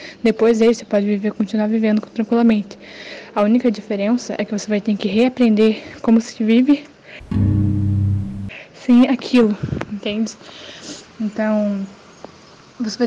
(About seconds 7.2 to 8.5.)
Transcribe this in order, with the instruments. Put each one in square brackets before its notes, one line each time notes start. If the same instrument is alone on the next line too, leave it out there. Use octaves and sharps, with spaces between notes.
[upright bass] F1 G2